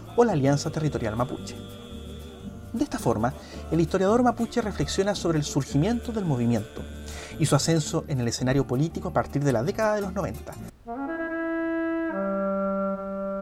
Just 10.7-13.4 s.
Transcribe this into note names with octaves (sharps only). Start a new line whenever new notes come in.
A#3
C#4
E4
E4
E4
G3
G3